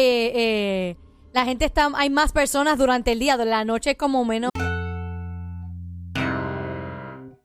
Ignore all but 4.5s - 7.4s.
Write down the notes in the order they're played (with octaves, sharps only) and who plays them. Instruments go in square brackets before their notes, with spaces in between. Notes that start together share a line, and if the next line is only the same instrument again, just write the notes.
[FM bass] F2 [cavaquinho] A4 F#5
[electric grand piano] C2 G#2 E4 [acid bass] C3 [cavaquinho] F#5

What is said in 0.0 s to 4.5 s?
eh, la gente está, hay más personas durante el día, de la noche es como menos.